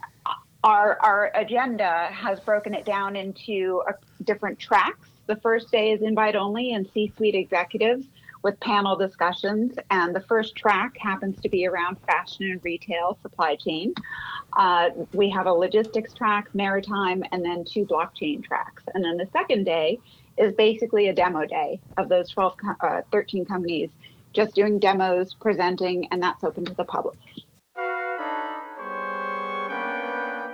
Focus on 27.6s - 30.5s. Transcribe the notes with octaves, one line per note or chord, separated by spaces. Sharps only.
F#4 B4 F5
D4 D#4 A4 C#5 A5 B5
G3 B3 G#4 C5 C#5 C#6
A#3 B3 C#4 D4 B4 G5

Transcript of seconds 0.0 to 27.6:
our our agenda has broken it down into uh, different tracks. The first day is invite only and C-suite executives with panel discussions, and the first track happens to be around fashion and retail supply chain. Uh, we have a logistics track, maritime, and then two blockchain tracks. And then the second day is basically a demo day of those 12, uh, 13 companies just doing demos, presenting, and that's open to the public.